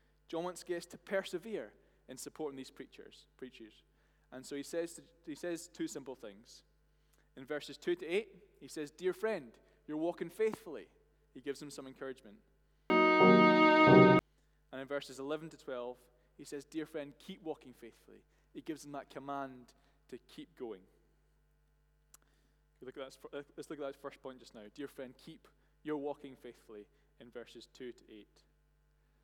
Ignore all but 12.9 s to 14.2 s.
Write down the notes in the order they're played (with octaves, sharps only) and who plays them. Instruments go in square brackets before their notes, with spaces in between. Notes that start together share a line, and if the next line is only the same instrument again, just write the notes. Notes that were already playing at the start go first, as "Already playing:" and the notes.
Already playing: [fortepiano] F#3 A#3 [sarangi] D#4
[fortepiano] D#3 F#3 A#3
C#2 C3 D#3 F#3